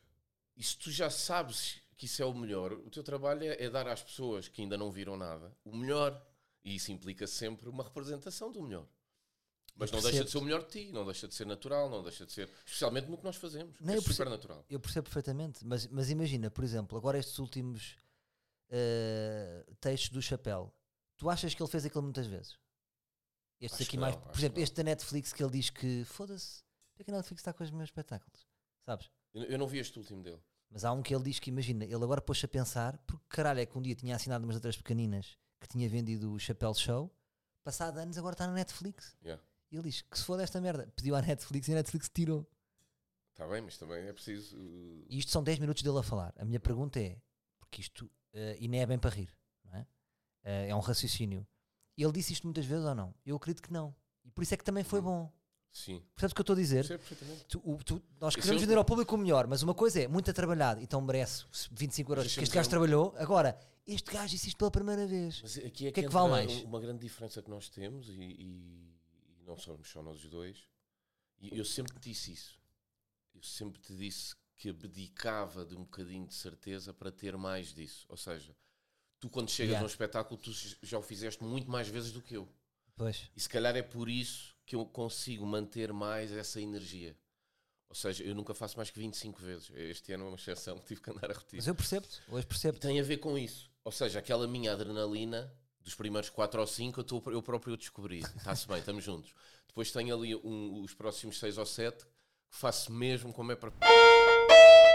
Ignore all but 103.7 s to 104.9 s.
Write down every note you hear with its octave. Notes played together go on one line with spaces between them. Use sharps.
A#4 F5
E5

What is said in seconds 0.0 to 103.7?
E se tu já sabes que isso é o melhor, o teu trabalho é, é dar às pessoas que ainda não viram nada o melhor. E isso implica sempre uma representação do melhor. Mas não deixa de ser o melhor de ti, não deixa de ser natural, não deixa de ser. Especialmente no que nós fazemos. Não, é super percebo, natural. Eu percebo perfeitamente, mas, mas imagina, por exemplo, agora estes últimos uh, textos do Chapéu, tu achas que ele fez aquilo muitas vezes? Estes acho aqui mais. Não, por exemplo, este da Netflix que ele diz que foda-se, porque que a Netflix está com os meus espetáculos? Sabes? Eu, eu não vi este último dele. Mas há um que ele diz que, imagina, ele agora pôs-se a pensar, porque caralho é que um dia tinha assinado umas letras pequeninas que tinha vendido o Chapéu Show, passado anos agora está na Netflix. Yeah. E ele diz que se for desta merda, pediu à Netflix e a Netflix tirou. Está bem, mas também é preciso. E isto são 10 minutos dele a falar. A minha pergunta é: porque isto, uh, e nem é bem para rir, não é? Uh, é um raciocínio. Ele disse isto muitas vezes ou não? Eu acredito que não. E por isso é que também foi bom. Sim. Percebes o que eu estou a dizer? Sim, perfeitamente. Tu, o, tu, nós queremos vender ao público o melhor, mas uma coisa é muito trabalhado, então merece 25 euros que este gajo trabalhou. Agora, este gajo disse isto pela primeira vez. Mas aqui é que, que, é que vale mais? Uma grande diferença que nós temos, e, e não somos só nós os dois, e eu sempre te disse isso. Eu sempre te disse que abdicava de um bocadinho de certeza para ter mais disso. Ou seja, tu quando chegas yeah. a um espetáculo, tu já o fizeste muito mais vezes do que eu. Pois. E se calhar é por isso que eu consigo manter mais essa energia. Ou seja, eu nunca faço mais que 25 vezes. Este ano é uma exceção tive que andar a repetir. Mas eu percebo-te, hoje percebo -te. Tem a ver com isso. Ou seja, aquela minha adrenalina dos primeiros 4 ou 5 eu, tô, eu próprio descobri. Está-se bem, estamos juntos. Depois tenho ali um, os próximos 6 ou 7 que faço mesmo como é para